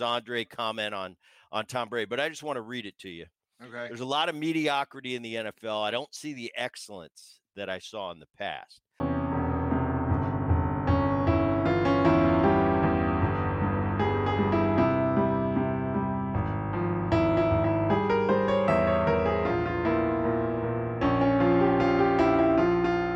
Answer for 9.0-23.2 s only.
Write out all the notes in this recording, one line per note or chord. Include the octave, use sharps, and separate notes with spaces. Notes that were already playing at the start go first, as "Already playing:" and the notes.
Already playing: E2 C3 C#4
E1
C3
G1
G1
G1 C#4
G1 E4
E3 F4
C#4
E2 E4
F4
G3 G4
E2
G1
G2
G3 G#4
G#4
G3
E4
C3 E4
G3
C3
G3
G#1
F3
G#1 E4
E4
G#1
E4
G3 G#4
A#4
G3 C5
C#5
E2 E5
C#5
E2 A#4
G#4
A#1 F4
F4
A#2 E4
A#2
A#2
A#1 C#4
C#4
F3 F4
G4
F3 F4
G4
A#1 E4
E4
F3 F4
F4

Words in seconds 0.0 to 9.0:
Andre comment on on Tom Brady, but I just want to read it to you. Okay. There's a lot of mediocrity in the NFL. I don't see the excellence that I saw in the past.